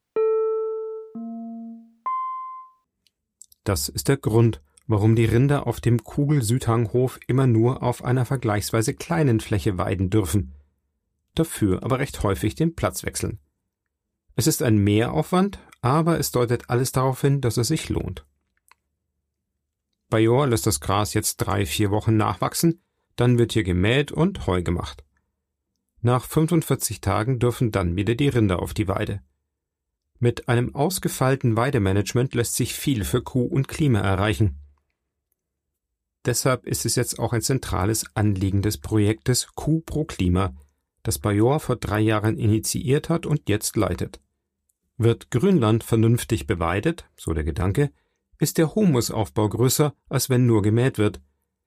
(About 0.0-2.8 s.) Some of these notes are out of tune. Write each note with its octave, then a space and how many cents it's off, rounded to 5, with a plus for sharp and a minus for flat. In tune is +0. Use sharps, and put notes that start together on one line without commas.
A4 +5
A#3 -30
C6 -15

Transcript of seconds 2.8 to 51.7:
Das ist der Grund, warum die Rinder auf dem Kugel-Südhanghof immer nur auf einer vergleichsweise kleinen Fläche weiden dürfen, dafür aber recht häufig den Platz wechseln. Es ist ein Mehraufwand, aber es deutet alles darauf hin, dass es sich lohnt. Bajor lässt das Gras jetzt drei, vier Wochen nachwachsen, dann wird hier gemäht und Heu gemacht. Nach 45 Tagen dürfen dann wieder die Rinder auf die Weide. Mit einem ausgefeilten Weidemanagement lässt sich viel für Kuh und Klima erreichen. Deshalb ist es jetzt auch ein zentrales Anliegen des Projektes Kuh pro Klima, das Bajor vor drei Jahren initiiert hat und jetzt leitet. Wird Grünland vernünftig beweidet, so der Gedanke, ist der Humusaufbau größer, als wenn nur gemäht wird.